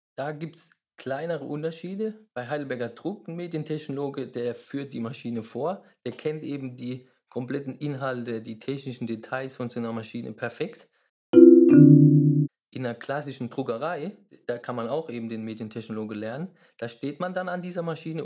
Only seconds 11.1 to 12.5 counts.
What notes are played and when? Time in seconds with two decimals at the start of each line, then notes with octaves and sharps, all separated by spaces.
11.33 C4 E4 F4 B4
11.69 D3 D#3 C4 D4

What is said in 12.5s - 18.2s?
In einer klassischen Druckerei, da kann man auch eben den Medientechnologe lernen, da steht man dann an dieser Maschine